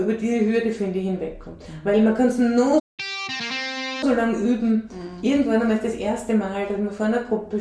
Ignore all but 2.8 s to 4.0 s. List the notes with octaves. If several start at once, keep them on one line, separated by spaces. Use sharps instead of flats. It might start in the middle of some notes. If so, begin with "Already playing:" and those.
G4
C4
A#3
C4